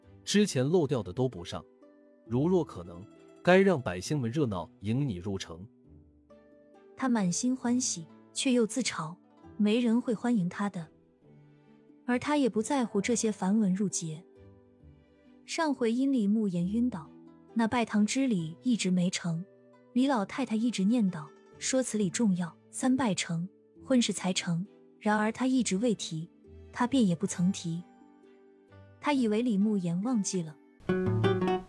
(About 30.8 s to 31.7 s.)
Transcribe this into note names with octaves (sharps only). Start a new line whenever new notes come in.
F#3
A2
F#3 G4
F#3
F#4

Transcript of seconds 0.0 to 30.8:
之前漏掉的都补上。如若可能，该让百姓们热闹迎你入城。他满心欢喜，却又自嘲，没人会欢迎他的。而他也不在乎这些繁文缛节。上回因李慕言晕倒，那拜堂之礼一直没成。李老太太一直念叨说此礼重要，三拜成，婚事才成。然而他一直未提，他便也不曾提。他以为李慕言忘记了，